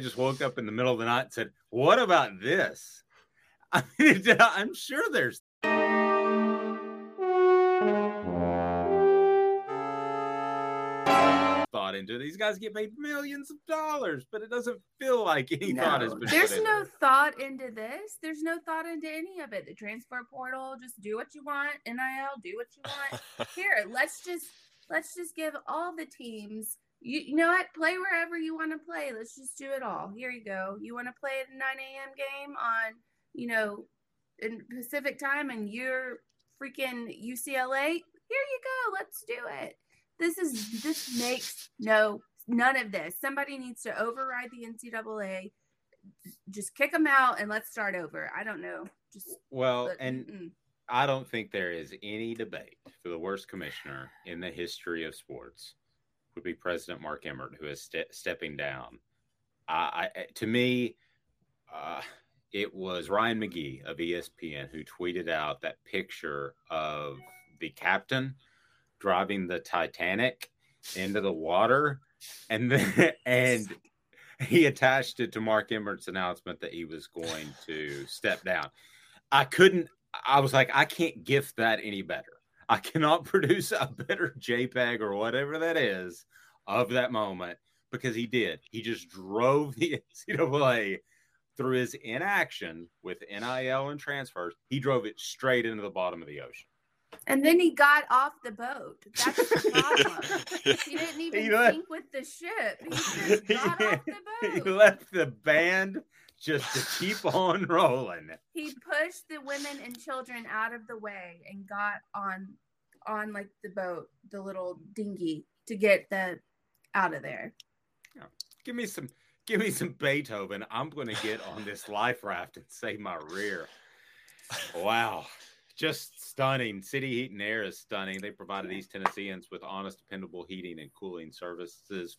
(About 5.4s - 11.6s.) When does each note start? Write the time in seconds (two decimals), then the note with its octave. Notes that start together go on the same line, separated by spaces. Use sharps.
5.64 A3 D#4 G4 D#5
7.19 F#4
7.81 G#3
8.24 F2
8.85 G4
9.67 C#3 G#4 A4
11.06 F#2 A#3 C#4 G4 E5
11.22 D4 D5